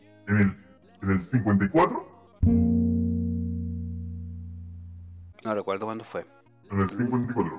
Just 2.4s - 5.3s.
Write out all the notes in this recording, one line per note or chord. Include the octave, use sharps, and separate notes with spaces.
F2 A#3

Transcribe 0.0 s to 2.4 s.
En el, en el 54,